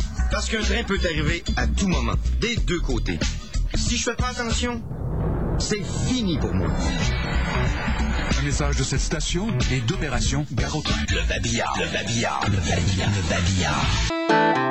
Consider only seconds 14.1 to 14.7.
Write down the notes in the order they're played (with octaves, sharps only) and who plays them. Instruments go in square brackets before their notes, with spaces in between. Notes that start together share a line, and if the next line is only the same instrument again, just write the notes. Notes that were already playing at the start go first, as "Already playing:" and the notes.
Already playing: [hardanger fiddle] E4
[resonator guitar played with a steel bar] E3 A3 D4
C3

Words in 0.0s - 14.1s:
Parce qu'un train peut arriver à tout moment, des deux côtés. Si je fais pas attention, c'est fini pour moi. Un message de cette station et d'Opération Garotin. Le babillard, le babillard, le babillard, le babillard.